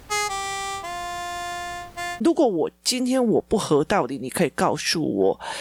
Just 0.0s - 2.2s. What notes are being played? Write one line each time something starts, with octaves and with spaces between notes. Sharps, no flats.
G#4
G4
F4
F4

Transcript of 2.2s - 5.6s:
如果我今天我不合道理，你可以告诉我，